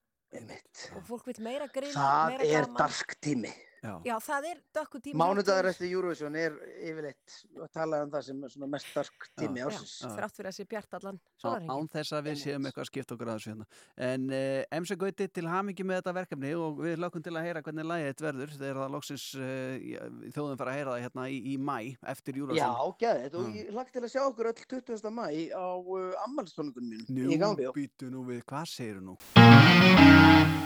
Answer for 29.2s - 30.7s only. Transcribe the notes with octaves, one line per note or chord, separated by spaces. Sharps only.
A#2 A#3
C#3
D#3
F3
F#3
F#2 D#3